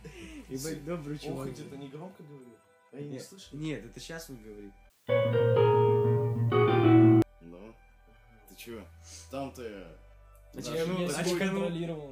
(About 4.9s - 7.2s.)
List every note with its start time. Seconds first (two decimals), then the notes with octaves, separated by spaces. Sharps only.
5.08 A#2 B4 C#5
5.25 A#2
5.33 A#4 C5
5.40 A#2
5.56 A#2 G#4 A#4
5.73 A#2
5.88 A#2
6.04 A#2
6.20 A#2
6.35 A#2
6.52 A#2 F#4 G#4
6.68 A#2 F4 G4
6.83 A#2 E4 F#4
7.00 A2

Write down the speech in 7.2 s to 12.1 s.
Ну? Ты чё? Там ты... Я себя контролировал.